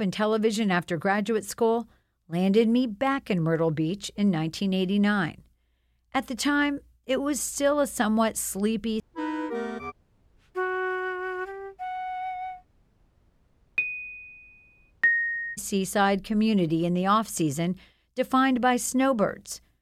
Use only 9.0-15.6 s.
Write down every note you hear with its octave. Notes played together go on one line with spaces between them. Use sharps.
D#4 E4 B4
A3 B3 G4 A#4
E2 D3 D6
F#4
G4
F#5
D#7
A#6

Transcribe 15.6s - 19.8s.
seaside community in the off season, defined by snowbirds,